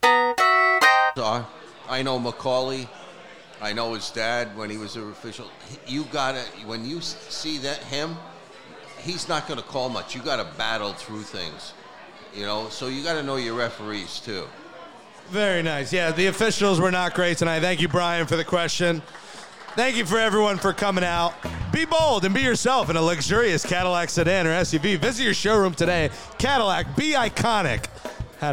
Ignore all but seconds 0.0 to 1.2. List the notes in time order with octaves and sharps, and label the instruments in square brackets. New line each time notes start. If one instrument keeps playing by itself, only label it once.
[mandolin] B3 A#5
F#4 E5
C5 D#5 G5 A#5